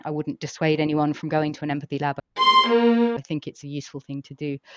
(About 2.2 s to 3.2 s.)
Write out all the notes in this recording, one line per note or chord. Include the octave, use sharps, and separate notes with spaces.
C6
A#3